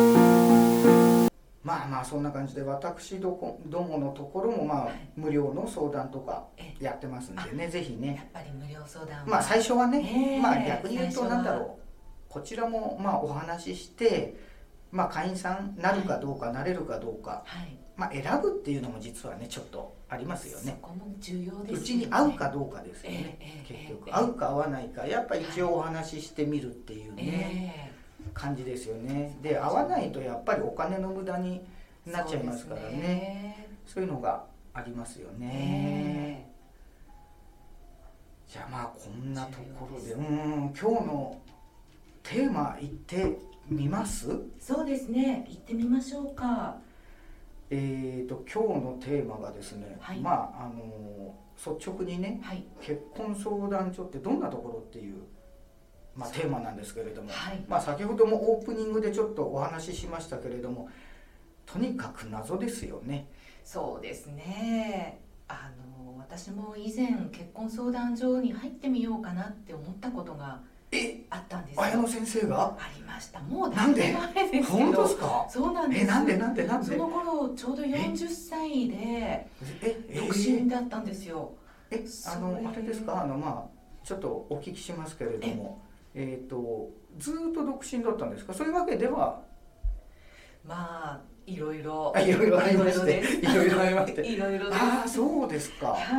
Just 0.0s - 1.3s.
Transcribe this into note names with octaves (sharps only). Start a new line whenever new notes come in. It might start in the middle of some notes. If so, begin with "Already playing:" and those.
Already playing: A#2 A#3 A#4
F3 A#3
A#2
F3 A#3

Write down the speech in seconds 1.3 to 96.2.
まあまあそんな感じで私どこどものところもまあはい。無料の相談とかえやってますんでねぜひやねっぱり無料相談は。まあ最初はね、ええまあ逆に言うとなんだろう。こちらもまあお話ししてまあ会員さんなるかどうか、なれるかどうかはい。まあ選ぶっていうのも実はねちょっとありますよね。そこも重要ですよね。うちに合うかどうかですよね、ええええ結局、ええ合うか合わないかやっぱ一応お話ししてみるっていうね、え感じですよね。で合わないとやっぱりお金の無駄にえなっちゃいますからね。そういうのがありますよね、え。じゃあまあこんなところで重要うん今日のテーマ言ってみます？えそうですね。行ってみましょうか。えー、と今日のテーマがですね、はい。まああの率直にねはい。結婚相談所ってどんなところっていう、まあ、テーマなんですけれども、はい。まあ、先ほどもオープニングでちょっとお話ししましたけれどもとにかく謎ですよね。そうですね。あの私も以前結婚相談所に入ってみようかなって思ったことがえあったんです。よ綾野先生が？ありました。もうだいぶ前ですですか？そうなんです。えなんで？なんで？なんで？その頃ちょうど40歳でえ え？独身だったんですよ、えあのあれですか？あのまあちょっとお聞きしますけれどもえっ、とずーっと独身だったんですか？そういうわけでは？まあいろいろ。あいろいろありましていろいろですいろいろありまして。いろいろあ あそうですか、はい。